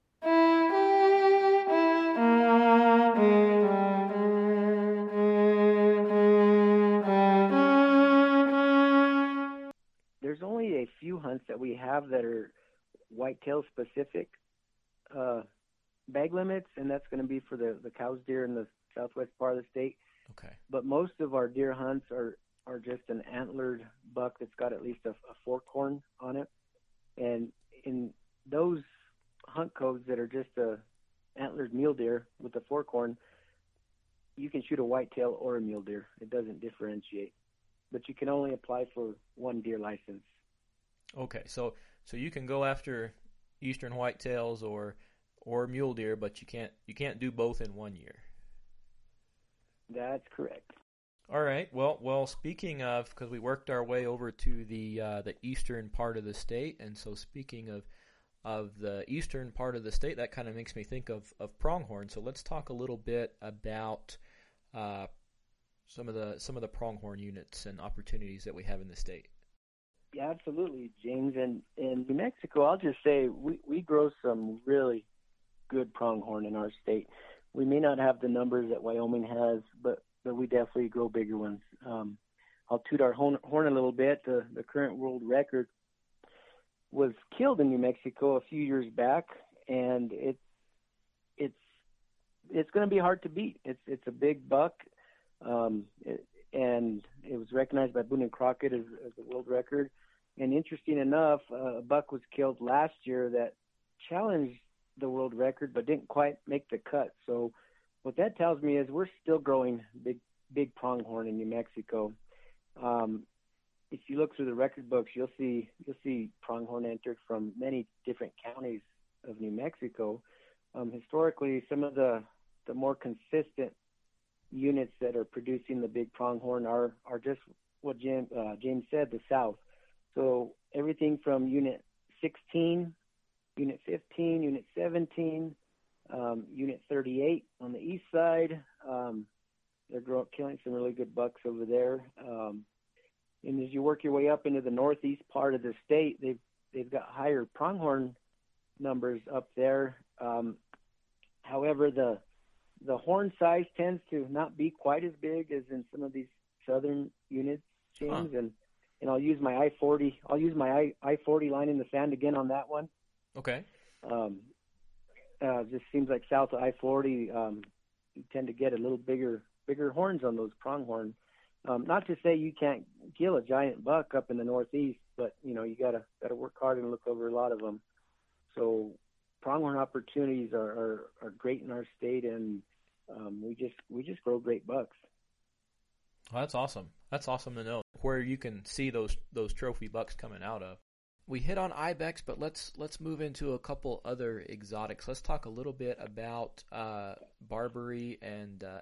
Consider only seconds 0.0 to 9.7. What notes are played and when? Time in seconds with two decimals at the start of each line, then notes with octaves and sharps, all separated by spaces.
0.25 E4
0.74 G4
1.70 E4
2.19 A#3
3.17 G#3
3.64 G3
4.13 G#3
5.10 G#3
6.07 G#3
7.04 G3
7.53 C#4
8.49 C#4